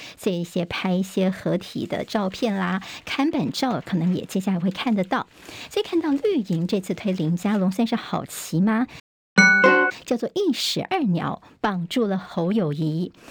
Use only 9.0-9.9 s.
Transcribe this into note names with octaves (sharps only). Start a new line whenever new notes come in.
G3 F#6 C#7
D4 F#4 C5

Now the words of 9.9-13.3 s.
叫做一石二鸟，绑住了侯友谊。